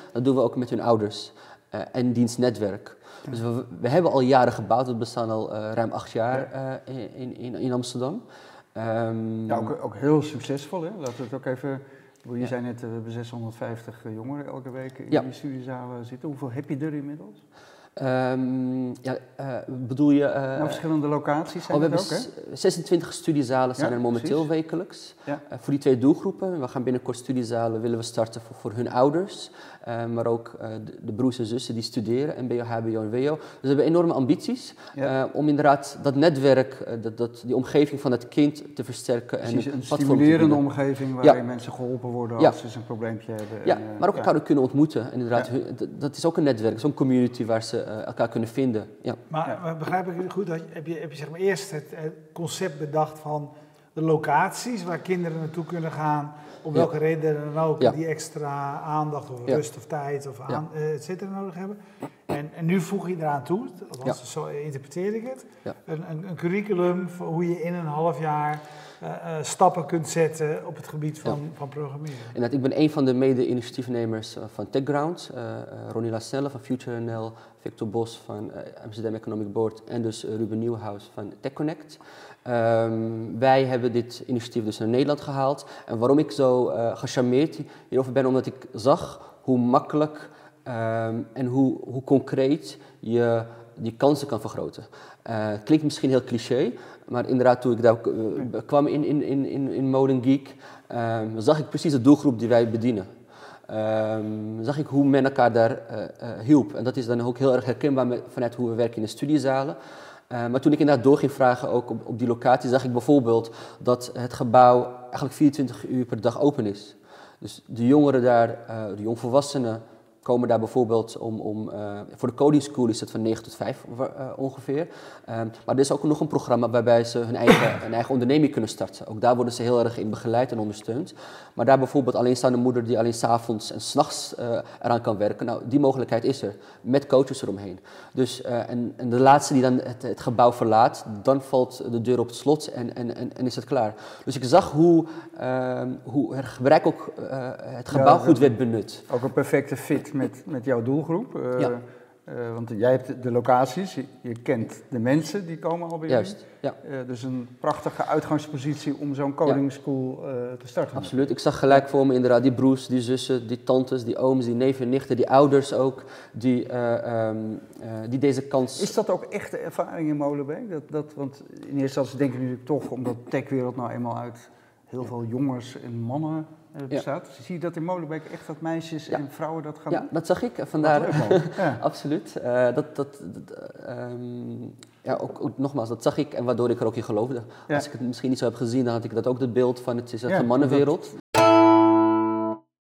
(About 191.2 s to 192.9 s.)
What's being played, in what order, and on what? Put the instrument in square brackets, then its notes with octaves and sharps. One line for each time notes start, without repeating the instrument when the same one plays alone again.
[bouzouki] A2 E4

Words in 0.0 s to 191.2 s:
Dat doen we ook met hun ouders eh, en dienstnetwerk. Dus we, we hebben al jaren gebouwd. We bestaan al eh, ruim acht jaar eh, in, in, in Amsterdam. Ehm, Ja, ook, ook heel succesvol, hè? Laten we het ook even... Je Ja. zei net, we hebben 650 jongeren elke week in Ja. die studiezalen zitten. Hoeveel heb je er inmiddels? Ehm, ja, eh, bedoel je... eh, nou, verschillende locaties oh, zijn we dat hebben ook, hè? s- 26 studiezalen zijn Ja, er momenteel precies. wekelijks. Ja. Eh, voor die twee doelgroepen. We gaan binnenkort studiezalen willen we starten voor, voor hun ouders. eh, maar ook eh, de, de broers en zussen die studeren, MBO, HBO en WO. Dus we hebben enorme ambities Ja. eh, om inderdaad dat netwerk, eh, dat, dat, die omgeving van het kind te versterken. Precies, en een stimulerende omgeving waarin mensen geholpen worden als ze een probleempje hebben. Ja, en, eh, maar ook elkaar kunnen ontmoeten. En inderdaad, hun- dat- dat is ook een netwerk, zo'n community waar ze eh, elkaar kunnen vinden. Ja. Maar, Ja. maar begrijp ik het goed? Dat je, heb, je, heb je zeg maar eerst het, het concept bedacht van de locaties waar kinderen naartoe kunnen gaan, om Ja. welke reden dan ook, Ja. die extra aandacht of Ja. rust of tijd of aan, eh, et cetera nodig hebben. En, en nu voeg je eraan toe, althans Ja. zo interpreteer ik het, Ja. een, een, een curriculum voor hoe je in een half jaar eh, eh, stappen kunt zetten op het gebied van, van programmeren. Inderdaad, ik ben een van de mede-initiatiefnemers eh, van TechGround. eh eh, Ronnie Lacelle van Future NL, Victor Bos van eh, Amsterdam Economic Board en dus eh, Ruben Nieuwhuis van TechConnect. Ehm, wij hebben dit initiatief dus naar Nederland gehaald. En waarom ik zo eh gecharmeerd hierover ben, omdat ik zag hoe makkelijk ehm, en hoe, hoe concreet je die kansen kan vergroten. Het klinkt misschien heel cliché, maar inderdaad toen ik daar eh, kwam in, in, in, in, in Modern Geek, ehm, zag ik precies de doelgroep die wij bedienen. Ehm, zag ik hoe men elkaar daar eh, hielp. En dat is dan ook heel erg herkenbaar met, vanuit hoe we werken in de studiezalen. Maar toen ik inderdaad door ging vragen, ook op, op die locatie, zag ik bijvoorbeeld dat het gebouw eigenlijk 24 uur per dag open is. Dus de jongeren daar, de jongvolwassenen, komen daar bijvoorbeeld om, om eh, voor de coding school is het van 9 tot 5 wa- eh, ongeveer. Ehm, maar er is ook nog een programma waarbij ze hun eigen, eigen onderneming kunnen starten. Ook daar worden ze heel erg in begeleid en ondersteund. Maar daar bijvoorbeeld alleenstaande moeder die alleen s'avonds en s'nachts uh, eraan kan werken. Nou, die mogelijkheid is er, met coaches eromheen. Dus, en, en de laatste die dan het, het, gebouw verlaat, dan valt de deur op het slot en, en, en, en is het klaar. Dus ik zag hoe, uh, hoe het gebruik ook het gebouw ja, goed werd benut. Ook een perfecte fit met, met jouw doelgroep. Uh, ja. uh, want jij hebt de locaties, je, je, kent de mensen die komen al bij Juist, ja. Uh, dus een prachtige uitgangspositie om zo'n coding school te starten. Absoluut. Ik zag gelijk voor me inderdaad die broers, die zussen, die tantes, die ooms, die neven en nichten, die ouders ook, die, um, die deze kans... Is dat ook echt de ervaring in Molenbeek? Dat, dat, want in eerste instantie denk ik natuurlijk toch, omdat de techwereld nou eenmaal uit heel veel jongens en mannen bestaat. Ja. Zie je dat in Molenbeek echt dat meisjes ja. en vrouwen dat gaan Ja, dat zag ik. Vandaar, ja. absoluut. Uh, dat, dat, dat um, ja, ook, ook, nogmaals, dat zag ik en waardoor ik er ook in geloofde. Als ik het misschien niet zo heb gezien, dan had ik dat ook het beeld van het is echt een mannenwereld.